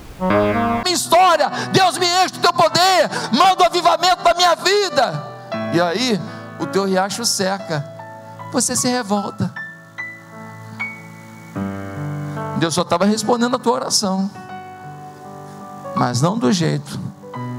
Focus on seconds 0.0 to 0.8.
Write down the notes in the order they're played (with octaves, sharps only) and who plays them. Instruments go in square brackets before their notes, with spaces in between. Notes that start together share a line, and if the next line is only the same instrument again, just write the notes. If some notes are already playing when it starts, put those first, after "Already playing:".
[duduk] F#3
[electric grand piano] G#2 [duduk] G#3
[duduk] A#3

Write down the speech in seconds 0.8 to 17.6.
minha história, Deus me enche do teu poder, manda o avivamento da minha vida. E aí, o teu riacho seca, você se revolta. Deus só estava respondendo a tua oração, mas não do jeito